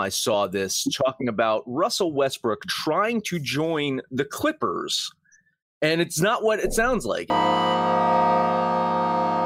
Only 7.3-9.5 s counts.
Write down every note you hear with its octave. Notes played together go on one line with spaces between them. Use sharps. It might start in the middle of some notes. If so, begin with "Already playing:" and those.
Already playing: G#2 F3 A#3 D#4 B5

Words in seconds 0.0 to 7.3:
I saw this talking about Russell Westbrook trying to join the Clippers and it's not what it sounds like.